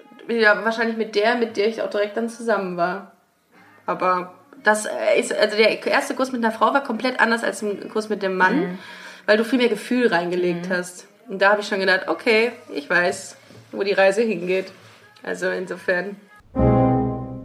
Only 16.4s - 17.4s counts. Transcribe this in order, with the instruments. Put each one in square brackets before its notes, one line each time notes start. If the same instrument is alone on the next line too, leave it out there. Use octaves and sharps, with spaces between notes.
[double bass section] C2 B2 G#3 C4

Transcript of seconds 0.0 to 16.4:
ja, wahrscheinlich mit der, mit der ich auch direkt dann zusammen war. Aber das äh, ist, also der erste Kuss mit einer Frau war komplett anders als ein Kuss mit dem Mann, weil du viel mehr Gefühl reingelegt hast. Und da habe ich schon gedacht, okay, ich weiß, wo die Reise hingeht. Also insofern.